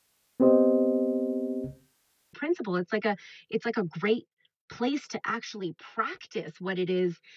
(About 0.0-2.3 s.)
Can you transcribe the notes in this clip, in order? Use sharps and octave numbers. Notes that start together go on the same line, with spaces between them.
B3 C4 G4 C5 D#5